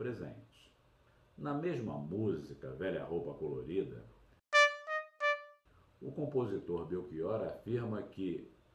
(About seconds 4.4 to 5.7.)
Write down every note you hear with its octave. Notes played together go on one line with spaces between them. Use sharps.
D5
D#5
D5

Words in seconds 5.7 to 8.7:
o compositor Belchior afirma que